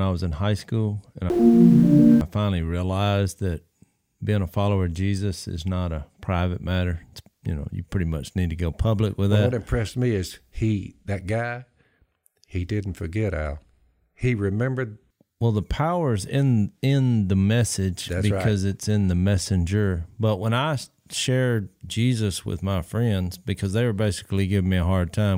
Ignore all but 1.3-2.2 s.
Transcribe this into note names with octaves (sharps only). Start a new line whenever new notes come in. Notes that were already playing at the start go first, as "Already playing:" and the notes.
Already playing: F4
A#3
F3
D3
D4
A#3